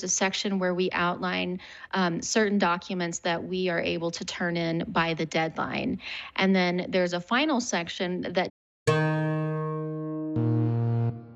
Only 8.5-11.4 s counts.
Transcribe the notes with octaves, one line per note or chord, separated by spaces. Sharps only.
D#3
A#2